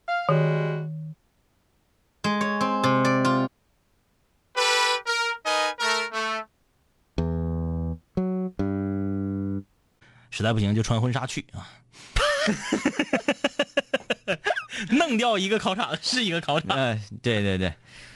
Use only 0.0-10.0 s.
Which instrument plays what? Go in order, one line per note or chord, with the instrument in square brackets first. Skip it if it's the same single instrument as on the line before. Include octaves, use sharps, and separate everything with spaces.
[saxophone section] F5
[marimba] D#3 [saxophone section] G3 G#3 F#4
[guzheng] G#3
C#5
C4
C3
D5
F4
[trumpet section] G4 A4 B4
A#4
D#4 A#4 B4 D#5 G#5
A3 A#4
A3
[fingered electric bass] E2
F#3
G2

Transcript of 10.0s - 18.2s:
实在不行就穿婚纱去啊，弄掉一个考场是一个考场。呃，对对对，